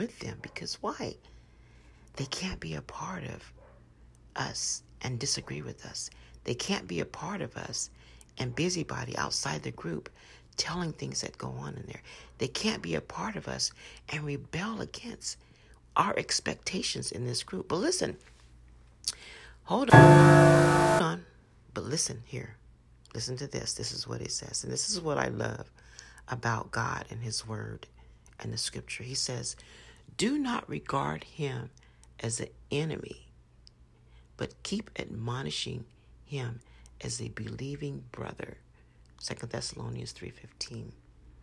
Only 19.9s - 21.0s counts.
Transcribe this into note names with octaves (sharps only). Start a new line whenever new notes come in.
G1 D2 F3 A5 G#6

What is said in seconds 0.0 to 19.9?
with them because why? They can't be a part of us and disagree with us. They can't be a part of us and busybody outside the group telling things that go on in there. They can't be a part of us and rebel against our expectations in this group. But listen, Hold